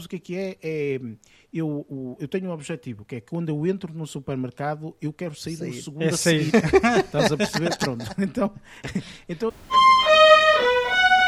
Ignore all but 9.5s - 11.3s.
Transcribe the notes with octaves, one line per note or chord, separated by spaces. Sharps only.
C6
D#5
B4
F#5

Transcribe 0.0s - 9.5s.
o que é que é? é eu, o- eu tenho um objetivo, que é que quando eu entro no supermercado, eu quero sair, no Sair. segundo É a sair. Estás a perceber? Pronto. Então, então